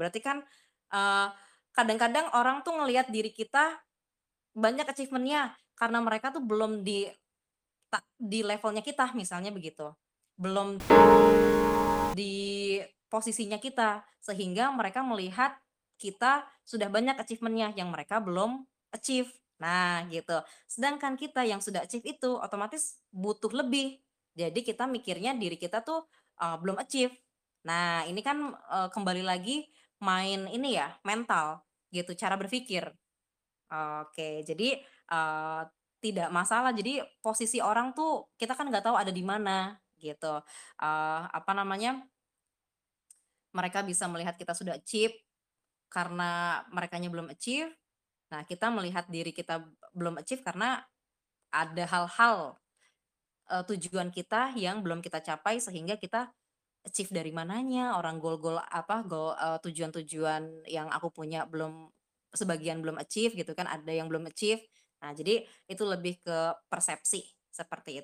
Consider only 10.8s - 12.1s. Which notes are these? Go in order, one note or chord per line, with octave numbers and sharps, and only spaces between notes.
D3 F#3 G#3 A#3 A4 A#4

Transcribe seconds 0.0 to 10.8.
Berarti kan, eee, kadang-kadang orang tuh ngelihat diri kita banyak achievement-nya karena mereka tuh belum di di levelnya kita misalnya begitu, belum